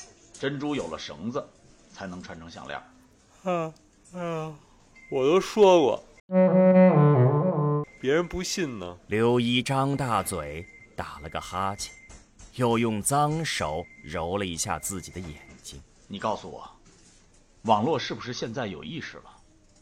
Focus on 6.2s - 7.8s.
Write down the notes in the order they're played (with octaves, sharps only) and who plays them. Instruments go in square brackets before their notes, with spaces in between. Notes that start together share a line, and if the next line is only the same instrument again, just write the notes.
[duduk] F#3
E3
F#3
F#3
D3
B2
D3
F#3
D3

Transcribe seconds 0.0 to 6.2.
珍珠有了绳子，才能串成项链。嗯嗯，我都说过，